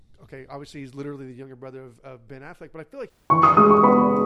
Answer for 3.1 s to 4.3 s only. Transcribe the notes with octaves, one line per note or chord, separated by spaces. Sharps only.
E3 C#6
D#6
G#3 D#6
C#6
B3 B5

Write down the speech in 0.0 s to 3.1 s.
okay, obviously he's literally the younger brother of, of Ben Affleck, but I feel like